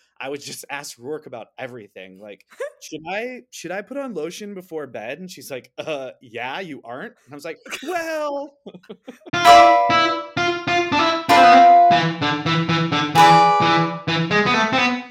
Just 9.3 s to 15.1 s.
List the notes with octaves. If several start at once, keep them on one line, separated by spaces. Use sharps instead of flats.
F4
E4 B4 D5 F5 B5
E4
F4
F4
D4
E4
D4 F4 B4 F5
C4
B3
C4
E3
D3
E3
E3
D3
E3 G#4 B4 D5
E3
E3
G#3
B3
A3
C4
B3